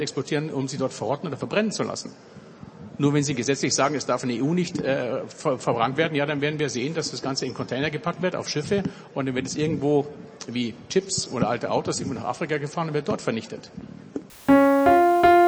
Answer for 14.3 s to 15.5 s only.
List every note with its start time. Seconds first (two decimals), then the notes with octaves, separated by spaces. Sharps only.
14.48 C#4
14.86 F4
15.23 F4